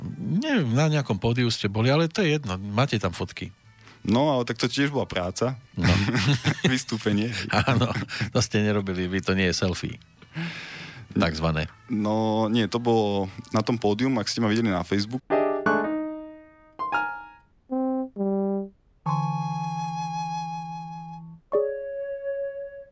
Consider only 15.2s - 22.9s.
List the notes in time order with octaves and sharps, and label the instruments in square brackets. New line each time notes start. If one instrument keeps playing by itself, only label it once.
[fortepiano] D4 G4 G#4 D#5 E5
G#3 A3 D4 C#6 F#6
D#4
C6
G#5 A#5 F6
[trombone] C4
G3
[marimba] D3 C6 [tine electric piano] E3 A5 C#6 [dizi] G#5
[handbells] G#4 D5 C#6 [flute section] C#5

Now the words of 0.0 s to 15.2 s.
Neviem, na nejakom pódiu ste boli, ale to je jedno. Máte tam fotky. No, ale tak to tiež bola práca. No. Vystúpenie. Áno, to ste nerobili, vy to nie je selfie. Takzvané. No, nie, to bolo na tom pódium, ak ste ma videli na Facebooku.